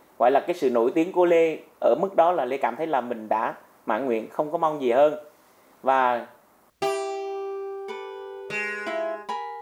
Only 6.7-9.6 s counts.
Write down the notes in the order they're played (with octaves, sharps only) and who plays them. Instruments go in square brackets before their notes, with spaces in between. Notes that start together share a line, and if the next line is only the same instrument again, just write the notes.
[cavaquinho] E4 [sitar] G4
[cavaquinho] A4 B4 D6
[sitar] G#3
[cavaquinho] E4 F4 E5
A#4 G#5 B5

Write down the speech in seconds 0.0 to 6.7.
gọi là cái sự nổi tiếng của Lê ở mức đó là Lê cảm thấy là mình đã mãn nguyện không có mong gì hơn. Và